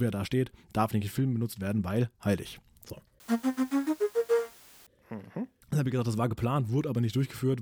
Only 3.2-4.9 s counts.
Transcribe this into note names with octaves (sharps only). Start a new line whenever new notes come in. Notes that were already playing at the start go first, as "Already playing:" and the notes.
A#3
C4
C4
C#4
D#4
G#4
A#4
A#4